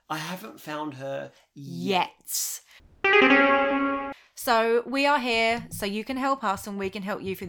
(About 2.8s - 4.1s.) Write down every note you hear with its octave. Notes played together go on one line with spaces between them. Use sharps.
G4
G#4
C4
C#4